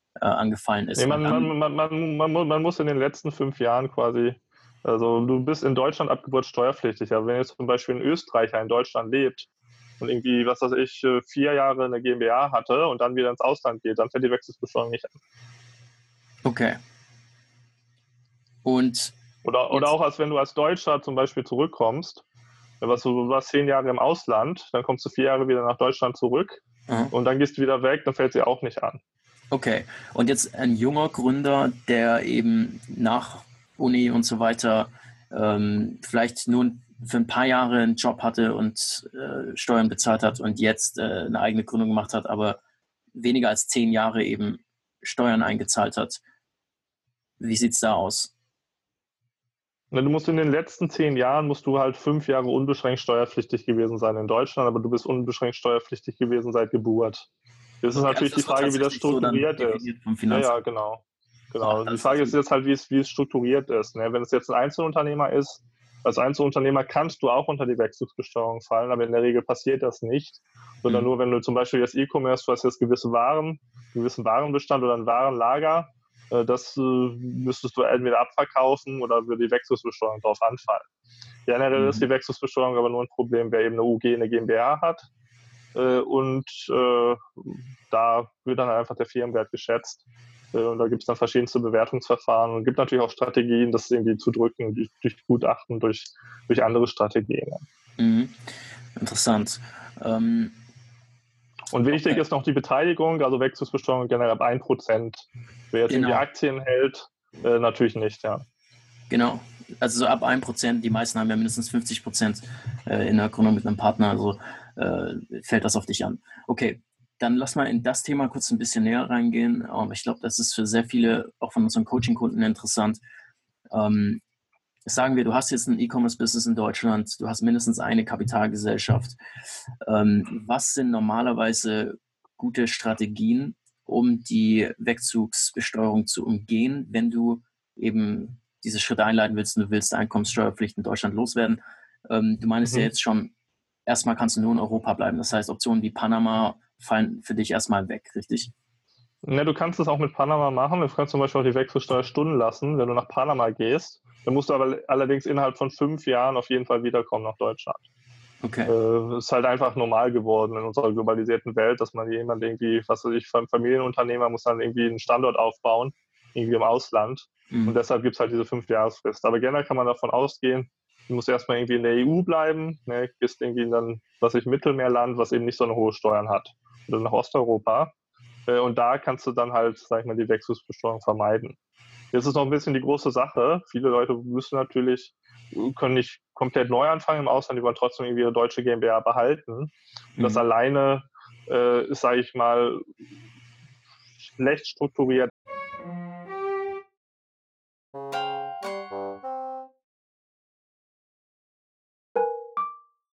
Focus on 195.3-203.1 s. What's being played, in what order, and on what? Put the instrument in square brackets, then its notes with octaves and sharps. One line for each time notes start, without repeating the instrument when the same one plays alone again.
[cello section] C#5
F3
G4
[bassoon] C#3
[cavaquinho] C5 F5 G5
[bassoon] G3 [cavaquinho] C#5 F#5 C6
[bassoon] G2
C4
[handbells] A#4 B4 G#5
D6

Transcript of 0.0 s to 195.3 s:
äh, angefallen ist. Nee, man, man, man, man, muss in den letzten fünf Jahren quasi, also du bist in Deutschland ab Geburt steuerpflichtig, aber wenn jetzt zum Beispiel ein Österreicher in Deutschland lebt und irgendwie, was weiß ich, äh, vier Jahre eine GmbH hatte und dann wieder ins Ausland geht, dann fällt die Wechselbesteuerung nicht an. Okay, und oder, oder auch als wenn du als Deutscher zum Beispiel zurückkommst, was du warst zehn Jahre im Ausland, dann kommst du vier Jahre wieder nach Deutschland zurück mhm. und dann gehst du wieder weg, dann fällt sie auch nicht an. Okay, und jetzt ein junger Gründer, der eben nach Uni und so weiter ähm, vielleicht nur für ein paar Jahre einen Job hatte und äh, Steuern bezahlt hat und jetzt äh, eine eigene Gründung gemacht hat, aber weniger als zehn Jahre eben Steuern eingezahlt hat. Wie sieht es da aus? Du musst in den letzten zehn Jahren musst du halt fünf Jahre unbeschränkt steuerpflichtig gewesen sein in Deutschland, aber du bist unbeschränkt steuerpflichtig gewesen seit Geburt. Das ist okay, natürlich das die Frage, wie das strukturiert so ist. Ja, ja, genau. Genau. Ach, die Frage ist jetzt halt, wie es, wie es strukturiert ist. Ne? Wenn es jetzt ein Einzelunternehmer ist, als Einzelunternehmer kannst du auch unter die Wechselbesteuerung fallen, aber in der Regel passiert das nicht, sondern mhm. nur wenn du zum Beispiel jetzt E-Commerce, du hast jetzt gewisse Waren, gewissen Warenbestand oder ein Warenlager äh, das äh, müsstest du entweder abverkaufen oder würde die Wechselbesteuerung drauf anfallen. Generell mhm. ist die Wechselbesteuerung aber nur ein Problem, wer eben eine UG, eine GmbH hat. Äh, und da wird dann einfach der Firmenwert geschätzt. Und da gibt es dann verschiedenste Bewertungsverfahren und gibt natürlich auch Strategien, das irgendwie zu drücken, durch, durch Gutachten, durch, durch andere Strategien. Mhm. Interessant. Ähm, und wichtig okay. ist noch die Beteiligung, also Wechselbesteuerung generell ab 1%. Wer jetzt genau. die Aktien hält, äh, natürlich nicht, ja. Genau, also so ab 1%, die meisten haben ja mindestens 50% äh, in der Gründung mit einem Partner, also äh, fällt das auf dich an. Okay, dann lass mal in das Thema kurz ein bisschen näher reingehen. Um, ich glaube, das ist für sehr viele, auch von unseren Coaching-Kunden interessant. Ähm, sagen wir, du hast jetzt ein E-Commerce-Business in Deutschland, du hast mindestens eine Kapitalgesellschaft. Ähm, was sind normalerweise gute Strategien, um die Wegzugsbesteuerung zu umgehen, wenn du eben diese Schritte einleiten willst und du willst Einkommenssteuerpflicht in Deutschland loswerden? Ähm, du meinst mhm. ja jetzt schon, erstmal kannst du nur in Europa bleiben. Das heißt, Optionen wie Panama fallen für dich erstmal weg, richtig? Ne, du kannst es auch mit Panama machen. Du kannst zum Beispiel auch die Wechselsteuer stunden lassen, wenn du nach Panama gehst. Dann musst du aber allerdings innerhalb von fünf Jahren auf jeden Fall wiederkommen nach Deutschland. Okay. Äh, ist halt einfach normal geworden in unserer globalisierten Welt, dass man jemand irgendwie, was weiß ich, Familienunternehmer muss dann irgendwie einen Standort aufbauen, irgendwie im Ausland. Mhm. Und deshalb gibt es halt diese fünf Jahresfrist. Aber generell kann man davon ausgehen, du musst erstmal irgendwie in der EU bleiben, ne, bist irgendwie dann was ich Mittelmeerland, was eben nicht so eine hohe Steuern hat. Oder nach Osteuropa. Äh, und da kannst du dann halt, sag ich mal, die Wechselbesteuerung vermeiden. Jetzt ist noch ein bisschen die große Sache. Viele Leute müssen natürlich, können nicht komplett neu anfangen im Ausland, die wollen trotzdem irgendwie ihre deutsche GmbH behalten. Und mhm. das alleine äh, ist, sage ich mal, schlecht strukturiert,